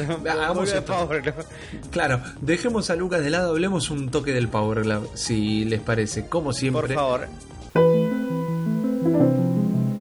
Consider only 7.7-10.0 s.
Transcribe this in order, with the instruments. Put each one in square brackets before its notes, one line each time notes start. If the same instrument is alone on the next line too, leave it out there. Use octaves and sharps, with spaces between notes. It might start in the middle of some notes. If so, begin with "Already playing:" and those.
[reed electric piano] E3 [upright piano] B4
[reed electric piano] A3
C4
E3
E3
A3
C4
[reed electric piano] E3 [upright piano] E4
[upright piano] D4
[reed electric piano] C3 [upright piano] C4
[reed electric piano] F3
G#3
C3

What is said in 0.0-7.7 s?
Hagamos esto. Power. Claro, dejemos a Lucas de lado, hablemos un toque del Power Glove, si les parece. Como siempre, Por favor.